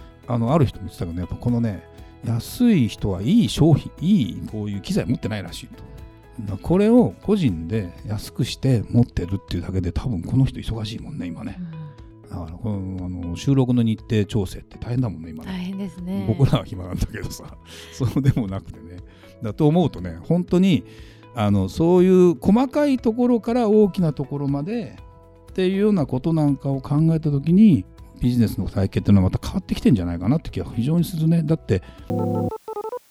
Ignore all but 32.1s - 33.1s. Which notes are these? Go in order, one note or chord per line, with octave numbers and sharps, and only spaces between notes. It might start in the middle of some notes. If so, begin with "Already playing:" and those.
Already playing: G#2 F3 B3
A4
A4
A4
A4
G#4
A4
B4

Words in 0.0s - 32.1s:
あのある人も言ってたけど、ね、やっぱこのね安い人はいい商品いいこういう機材持ってないらしいと。これを個人で安くして持ってるっていうだけで多分この人忙しいもんね今ね。だからこのあの収録の日程調整って大変だもんね今ね。大変ですね。僕らは暇なんだけどさそうでもなくてね。だと思うとね本当にあのそういう細かいところから大きなところまでっていうようなことなんかを考えた時にビジネスの体系っていうのはまた変わってきてんじゃないかなって気は非常にするね。だって